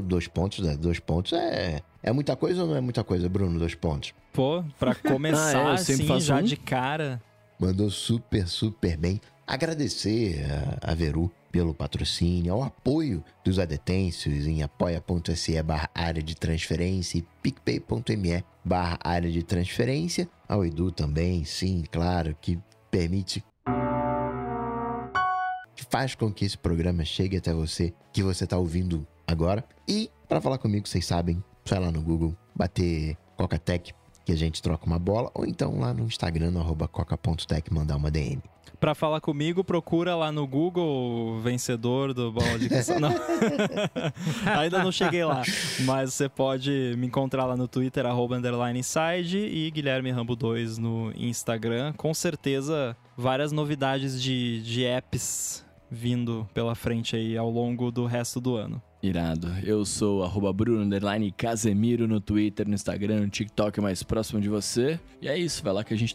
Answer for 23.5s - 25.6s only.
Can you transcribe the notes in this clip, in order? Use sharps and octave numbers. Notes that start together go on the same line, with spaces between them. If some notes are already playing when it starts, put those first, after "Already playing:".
C2 B2 D4
A#3
F#5 C#6 F#6